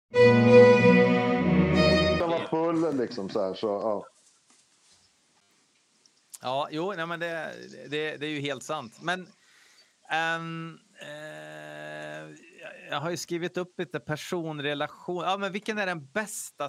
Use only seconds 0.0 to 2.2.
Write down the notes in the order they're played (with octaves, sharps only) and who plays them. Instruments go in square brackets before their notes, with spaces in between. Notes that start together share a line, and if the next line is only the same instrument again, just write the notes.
[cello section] A#2 G#3 B3 B4
B4
B2 F#3 B3
E2 D#3 F#3
D#5